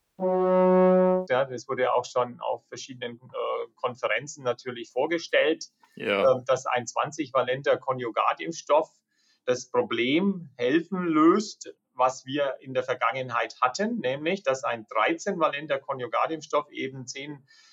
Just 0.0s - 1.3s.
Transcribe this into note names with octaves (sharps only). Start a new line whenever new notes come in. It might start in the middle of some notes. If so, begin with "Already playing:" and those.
F#3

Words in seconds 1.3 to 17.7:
Ja, das wurde auch schon auf verschiedenen äh, Konferenzen natürlich vorgestellt, ja. äh, dass ein 20-valenter Konjugatimpfstoff das Problem helfen löst, was wir in der Vergangenheit hatten, nämlich dass ein 13-valenter Konjugatimpfstoff eben 10